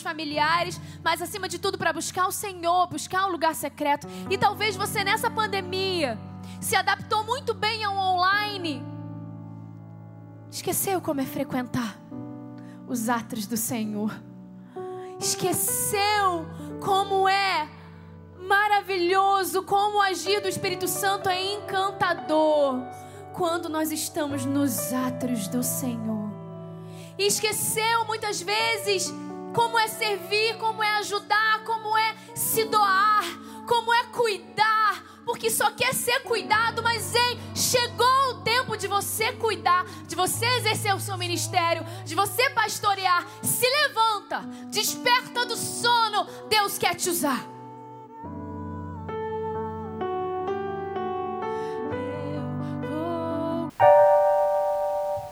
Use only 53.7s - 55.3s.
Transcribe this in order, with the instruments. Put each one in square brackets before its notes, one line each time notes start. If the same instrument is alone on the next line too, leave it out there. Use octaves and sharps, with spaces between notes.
[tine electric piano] D5 F#5 G5 A#5